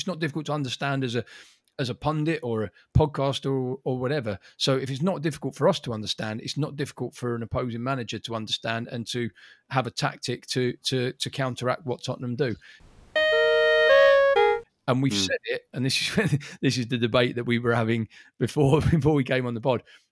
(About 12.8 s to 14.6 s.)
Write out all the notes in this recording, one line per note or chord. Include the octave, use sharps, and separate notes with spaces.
D#5
A#4
C#5
G#4 A#4